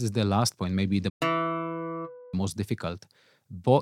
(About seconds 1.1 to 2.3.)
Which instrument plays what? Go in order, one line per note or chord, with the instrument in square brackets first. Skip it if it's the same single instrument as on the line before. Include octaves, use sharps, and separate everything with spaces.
[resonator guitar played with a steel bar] E3